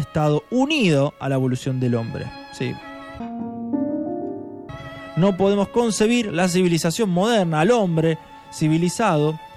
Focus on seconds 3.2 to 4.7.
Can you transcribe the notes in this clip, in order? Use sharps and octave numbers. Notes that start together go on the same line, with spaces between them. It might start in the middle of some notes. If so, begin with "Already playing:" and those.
Already playing: A#3
A#3
D4
D#4
F4
G4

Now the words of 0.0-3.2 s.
estado unido a la evolución del hombre. ¿sí?